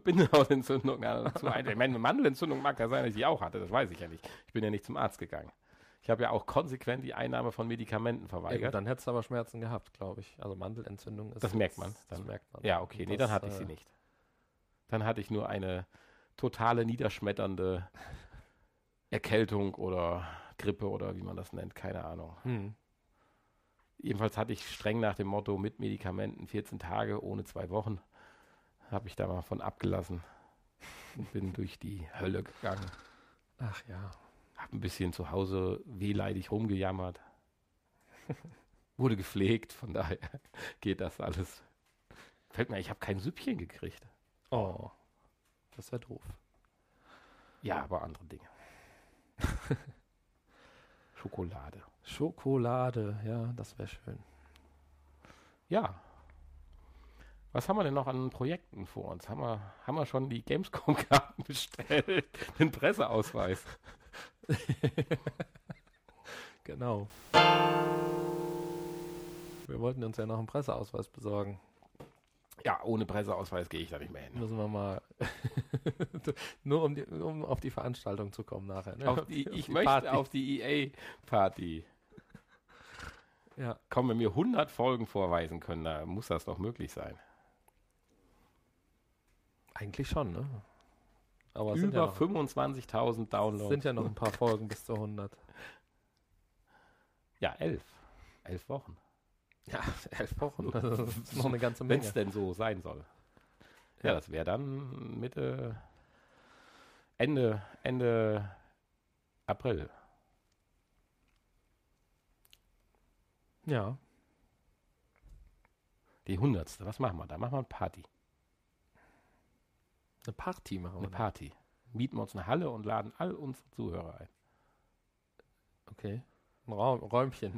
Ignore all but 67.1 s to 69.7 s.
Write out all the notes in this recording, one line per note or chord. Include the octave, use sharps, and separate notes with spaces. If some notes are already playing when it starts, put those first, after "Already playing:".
D#3 F3 A4 F5